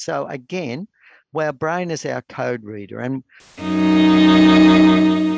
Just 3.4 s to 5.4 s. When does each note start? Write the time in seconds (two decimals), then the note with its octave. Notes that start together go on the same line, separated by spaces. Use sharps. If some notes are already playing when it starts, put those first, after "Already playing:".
3.62 F#2 D#4